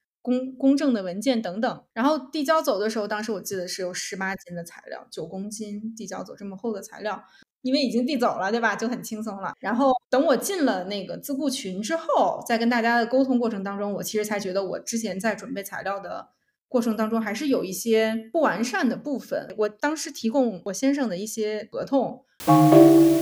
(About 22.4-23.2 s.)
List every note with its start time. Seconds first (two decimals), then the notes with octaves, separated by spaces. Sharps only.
22.47 D3 D#3 D#4 F5 G#5 C#6
22.72 E4 G4 D5 E5 F#5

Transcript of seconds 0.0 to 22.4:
公公证的文件等等，然后递交走的时候，当时我记得是有十八斤的材料，九公斤递交走这么厚的材料，因为已经递走了，对吧？就很轻松了。然后等我进了那个自雇群之后，在跟大家的沟通过程当中，我其实才觉得我之前在准备材料的过程当中，还是有一些不完善的部分。我当时提供我先生的一些合同。